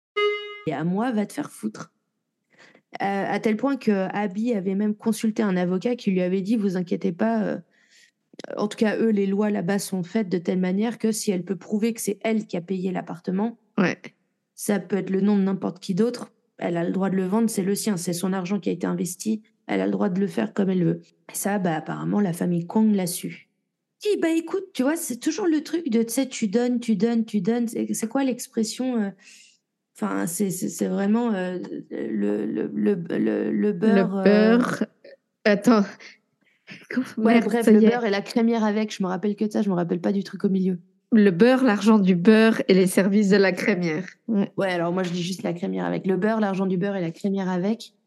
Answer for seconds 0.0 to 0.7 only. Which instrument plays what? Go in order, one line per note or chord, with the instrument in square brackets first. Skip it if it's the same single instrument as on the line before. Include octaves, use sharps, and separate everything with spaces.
[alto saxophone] G#4